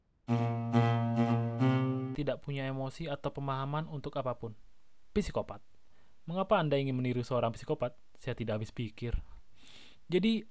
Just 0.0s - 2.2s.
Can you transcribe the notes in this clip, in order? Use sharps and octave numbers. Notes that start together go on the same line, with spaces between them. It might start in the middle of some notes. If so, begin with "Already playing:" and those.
A#2
A#2
A#2
C3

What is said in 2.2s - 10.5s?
tidak punya emosi atau pemahaman untuk apa pun. Psikopat. Mengapa Anda ingin meniru seorang psikopat? Saya tidak habis pikir. Jadi,